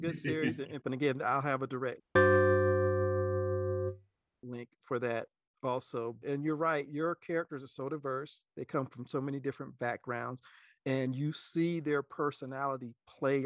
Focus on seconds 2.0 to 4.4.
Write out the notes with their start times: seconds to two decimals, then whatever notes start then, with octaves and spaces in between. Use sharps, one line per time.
2.15 G2 F#4 C5 D6 G6 A6